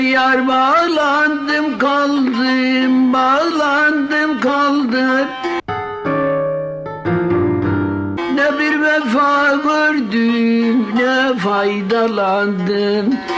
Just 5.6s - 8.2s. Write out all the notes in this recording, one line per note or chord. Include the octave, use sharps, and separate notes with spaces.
G#4 A4 F#5
D#3 C#4 C#5 D5
A4
E3 F3 A#3
G2 A#2 A#3
G2 E3 A#4